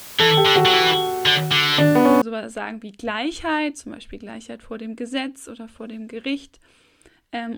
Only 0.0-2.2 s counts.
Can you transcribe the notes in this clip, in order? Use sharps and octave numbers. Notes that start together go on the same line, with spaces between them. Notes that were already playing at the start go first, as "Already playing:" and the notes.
E3 A4
G4
D3
F#4
F#3
E3
D3
D3
D4
B3
C#4